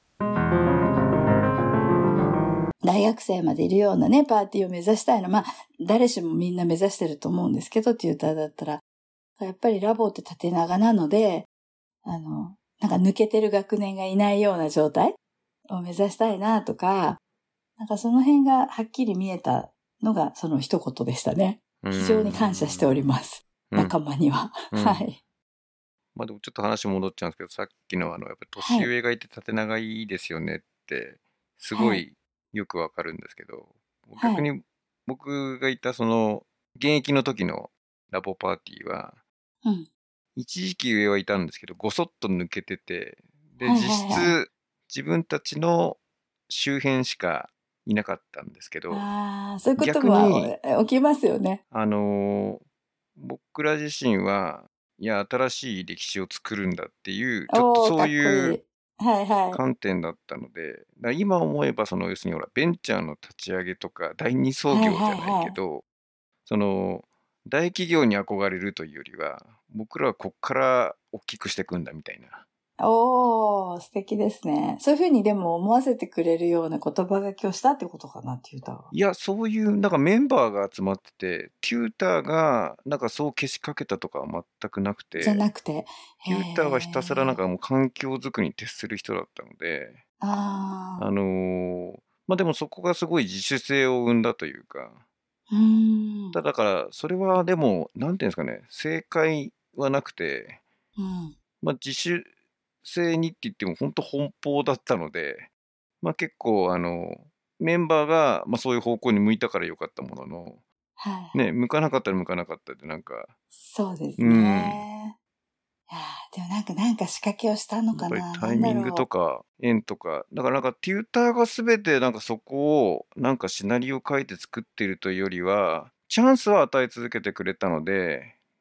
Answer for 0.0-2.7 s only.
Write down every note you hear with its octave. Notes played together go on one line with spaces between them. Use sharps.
B2 G#3
E2
F3
C#3
C3 G#3
G#1
D#3
G#2
C#3 C4
A#2
A3
F3
D3 G3
A1
D#3 E3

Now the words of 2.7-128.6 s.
大学生までいるようなね、パーティーを目指したいの。まあ、誰しもみんな目指してると思うんですけど、テューターだったら。やっぱりラボって縦長なので、あの、なんか抜けてる学年がいないような状態を目指したいなとか、なんかその辺がはっきり見えたのがその一言でしたね。非常に感謝しております。うん仲間には。うんはい。まあでもちょっと話戻っちゃうんですけど、さっきのあの、やっぱり年上がいて縦長いいですよねって、すごはいよくわかるんですけど、はい逆に僕がいたその、現役の時のラボパーティーは、うん。一時期上はいたんですけど、ごそっと抜けてて、で、はい実質、自分たちの周辺しかいなかったんですけど、ああ、そういうこと起きますよね。あのー僕ら自身は、いや、新しい歴史を作るんだっていう、ちょっとそういういい。はいはい。観点だったので、だから今思えば、その、要するにほら、ベンチャーの立ち上げとか、第二創業じゃないけど、その、大企業に憧れるというよりは、僕らはこっから大きくしていくんだみたいな。おー、素敵ですね。そういうふうにでも思わせてくれるような言葉がけをしたってことかな、テューターは。いや、そういう、なんかメンバーが集まってて、テューターが、なんかそうけしかけたとかは全くなくて、じゃなくて？テューターはひたすらなんかもう環境づくりに徹する人だったので、あーあのーまあでもそこがすごい自主性を生んだというか、うーん。ただだから、それはでも、なんていうんですかね、正解はなくて、うん。まあ自主性にって言っても本当奔放だったので、まあ結構あの、メンバーが、まあそういう方向に向いたからよかったものの、はい。ね、向かなかったら向かなかったで、なんか、そうですね。いやーでもなんか、なんか仕掛けをしたのかな。タイミングとか、円とか、だからなんかテューターがすべてなんかそこをなんかシナリオ書いて作ってるというよりは、チャンスは与え続けてくれたので、